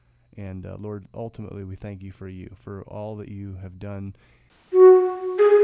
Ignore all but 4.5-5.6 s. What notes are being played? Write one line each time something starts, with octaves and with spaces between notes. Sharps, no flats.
F#4
G#4